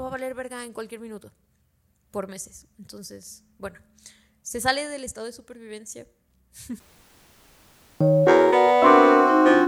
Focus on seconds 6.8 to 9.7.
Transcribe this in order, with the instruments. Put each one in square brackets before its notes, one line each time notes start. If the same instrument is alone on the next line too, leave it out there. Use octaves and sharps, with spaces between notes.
[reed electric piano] D#3 [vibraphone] C#5
[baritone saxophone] E2 [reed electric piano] F#4 [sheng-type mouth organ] A#4
[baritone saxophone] B3 [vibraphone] D5 F#5
[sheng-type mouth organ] C4 F#4 [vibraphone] D4 A#4 [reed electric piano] E5 C6 D6
[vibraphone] D#4 C5
[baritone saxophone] F3 [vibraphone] D4 F4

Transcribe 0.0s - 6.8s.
va a valer verga en cualquier minuto, por meses. Entonces, bueno, se sale del estado de supervivencia.